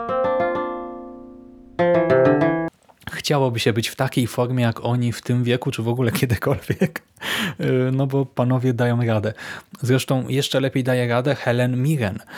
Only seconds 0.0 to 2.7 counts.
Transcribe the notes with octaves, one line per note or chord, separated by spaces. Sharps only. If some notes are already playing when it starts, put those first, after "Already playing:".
Already playing: A#3
C4
D4
F4
D4
F3
E3
C3
D3
E3